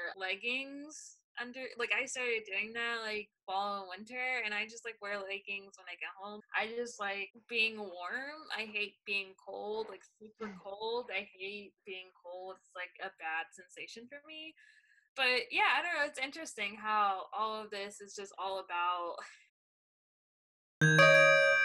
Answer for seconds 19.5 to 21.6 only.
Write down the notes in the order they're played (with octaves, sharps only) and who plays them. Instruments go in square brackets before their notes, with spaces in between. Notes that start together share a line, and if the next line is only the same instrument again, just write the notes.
[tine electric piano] D#3 [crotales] G6 G#6
[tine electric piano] C#5 D#5 [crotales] D#6 G#6 D7
[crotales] G#6 D7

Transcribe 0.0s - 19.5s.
leggings under like I started doing that like fall and winter and I just like wear leggings when I get home. I just like being warm. I hate being cold, like super mm. cold. I hate being cold. It's like a bad sensation for me. But yeah, I don't know, it's interesting how all of this is just all about